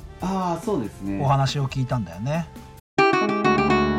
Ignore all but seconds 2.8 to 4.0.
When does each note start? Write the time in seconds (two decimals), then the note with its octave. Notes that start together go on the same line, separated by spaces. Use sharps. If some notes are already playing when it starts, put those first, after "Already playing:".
2.98 E4 G4
3.13 F#4
3.21 G#3
3.29 G4
3.44 D2 F#4
3.58 G4
3.68 D2 F#4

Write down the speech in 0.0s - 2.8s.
ああそうですね。お話を聞いたんだよね、